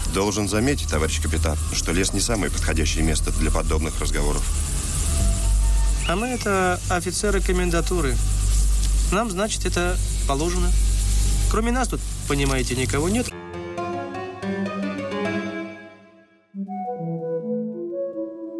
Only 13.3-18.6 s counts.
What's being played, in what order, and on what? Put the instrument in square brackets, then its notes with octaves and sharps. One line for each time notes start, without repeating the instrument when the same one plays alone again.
[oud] F2
F3
F4
C#4
F#4
G3
D#5
D4
C#5
G#3
E4
[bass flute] G3
F#5
B4
E3
B4
A3
F4
C#5
E4
E4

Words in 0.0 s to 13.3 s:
Должен заметить, товарищ капитан, что лес не самое подходящее место для подобных разговоров. А мы это офицеры комендатуры. Нам, значит, это положено. Кроме нас тут, понимаете, никого нет.